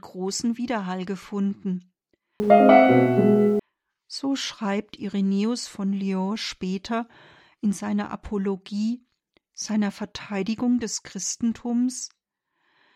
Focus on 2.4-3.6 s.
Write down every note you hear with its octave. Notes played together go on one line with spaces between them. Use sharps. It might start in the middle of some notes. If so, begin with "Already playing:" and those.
Already playing: G#3
D#5 F5
C4
E5 F#5
B2
G#3